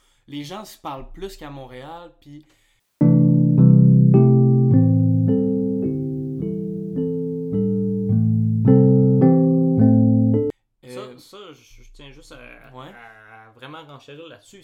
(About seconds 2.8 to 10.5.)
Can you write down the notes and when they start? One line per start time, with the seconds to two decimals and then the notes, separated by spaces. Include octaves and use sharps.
3.01 C3 E3 A3 D4
3.58 C3 E3 G3
4.14 C3 A3 E4 G4
4.71 A2 E3 C4
5.27 G3 C4 A4
5.82 D3 C4 E4 G4
6.39 E3 G3 E4 A4
6.96 E3 C4 A4
7.52 A2 G3 D4 A4
8.09 A2 E3 A3
8.65 C3 G3 C4 A4
9.21 E3 C4 G4
9.78 A2 A3 C4
10.34 D4 A4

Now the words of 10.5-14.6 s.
euh, Ça, ça, je je tiens juste à, Ouais. à vraiment renchérir là-dessus.